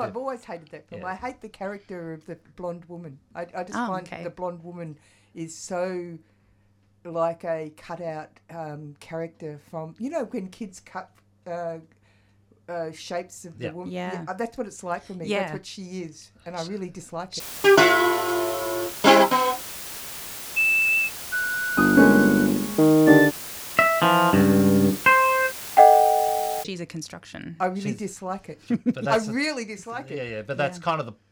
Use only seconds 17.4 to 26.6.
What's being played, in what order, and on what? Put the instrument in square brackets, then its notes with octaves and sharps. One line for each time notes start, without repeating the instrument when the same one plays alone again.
[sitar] G4
A2 F4 E5
G3 C4 E4
B3
[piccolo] E7
F#6
[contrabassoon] G1 [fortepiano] D#6
[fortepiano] G#3 A#3 C#4
[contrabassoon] D#3
[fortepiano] D3 D4 G4 [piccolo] A6
[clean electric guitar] E5
E3 F3
C#2 G2
C5
[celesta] A4 D#5 F#5 G5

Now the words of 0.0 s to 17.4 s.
Dill- I've always hated that film. Yeah. I hate the character of the blonde woman. I, I just Oh, find okay. the blonde woman is so like a cutout um, character from you know when kids cut uh, uh, shapes of the Yeah. woman. Yeah. that's what it's like for me. Yeah. That's what she is, and I really dislike it.